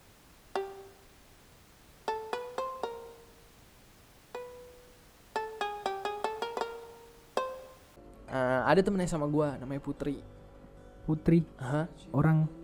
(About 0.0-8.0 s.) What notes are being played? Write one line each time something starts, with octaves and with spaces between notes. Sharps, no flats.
G4
A4
B4
C5
A#4
B4
A4
G#4
G4
G#4
A4
A#4
B4
A#4
C5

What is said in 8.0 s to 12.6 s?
uh, ada temennya sama gue namanya Putri Putri. Hah? Orang.